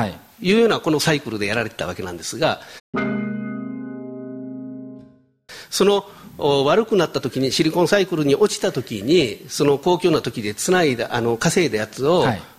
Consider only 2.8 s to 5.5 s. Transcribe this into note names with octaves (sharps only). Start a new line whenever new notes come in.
C3 G#3 A#3 D#6 F#6 C7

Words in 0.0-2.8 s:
い。うようなこのサイクルでやられてたわけなんですが